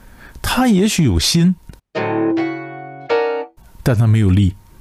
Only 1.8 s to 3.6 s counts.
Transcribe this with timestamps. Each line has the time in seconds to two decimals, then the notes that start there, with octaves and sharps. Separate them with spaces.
1.95 A2 D3 F#3 C4 D#5
2.37 C#3 F#4 F#5
3.09 C#4 D#4 A#4 D5 F#5 A5